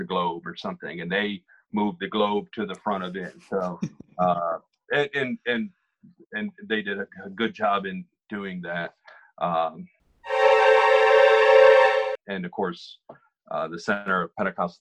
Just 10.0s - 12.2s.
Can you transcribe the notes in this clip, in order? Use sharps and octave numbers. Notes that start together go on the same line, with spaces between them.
A4 C5 C#5 G5 A5 A#5